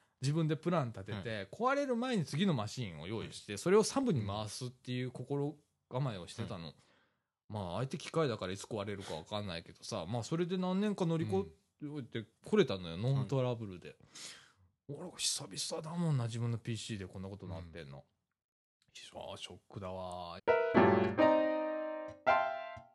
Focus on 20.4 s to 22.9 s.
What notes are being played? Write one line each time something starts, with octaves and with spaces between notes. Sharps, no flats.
A#4 B4 E5
G2 A#2 F#3 A3 E4
C4 D#4 D5 D#5 A#5
E5 F5 G5 A5 C6